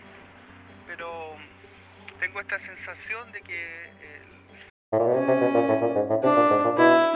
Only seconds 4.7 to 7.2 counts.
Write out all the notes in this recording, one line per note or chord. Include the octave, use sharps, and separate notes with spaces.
A2
A#2
B2
C3 C#4
C3
B2
A#2
A2
A#2
G#2
A2
C3 D4
A#2
G#2
A#2
B2 E4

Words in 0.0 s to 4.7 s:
Pero tengo esta sensación de que el,